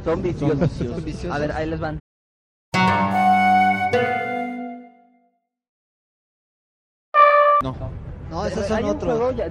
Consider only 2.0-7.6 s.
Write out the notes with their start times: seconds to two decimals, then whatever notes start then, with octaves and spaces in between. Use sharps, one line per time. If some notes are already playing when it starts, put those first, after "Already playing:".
2.74 F#3 A#5
2.88 G2
3.12 F#5
3.93 B3 F5
7.14 D5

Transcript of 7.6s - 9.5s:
No. No, esos Hay son un juego otros.